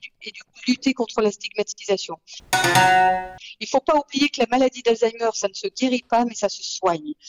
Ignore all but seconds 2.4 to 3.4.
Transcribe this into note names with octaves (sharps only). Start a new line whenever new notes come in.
F#4
F3
F#3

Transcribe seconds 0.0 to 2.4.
et, du coup lutter contre la stigmatisation.